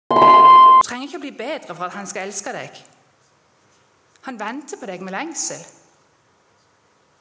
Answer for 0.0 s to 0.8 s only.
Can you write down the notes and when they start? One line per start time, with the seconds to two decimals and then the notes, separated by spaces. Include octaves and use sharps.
0.11 C6
0.16 B5
0.22 C6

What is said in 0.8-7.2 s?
trenger ikke å bli bedre for at han skal elske deg. Han venter på deg med lengsel.